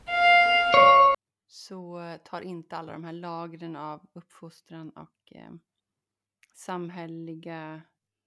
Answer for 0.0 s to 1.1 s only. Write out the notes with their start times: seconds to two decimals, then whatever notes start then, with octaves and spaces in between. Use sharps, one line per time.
0.10 F5
0.74 C#5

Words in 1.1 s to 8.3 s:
så tar inte alla de här lagren av uppfostran och eh, samhälleliga